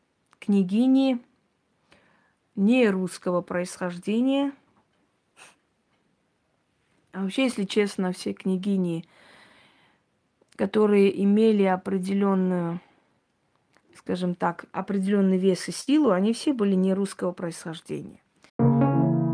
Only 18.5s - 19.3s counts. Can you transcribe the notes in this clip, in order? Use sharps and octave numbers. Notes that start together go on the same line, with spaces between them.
C#3 A#3
C#4
E3 A#3 E4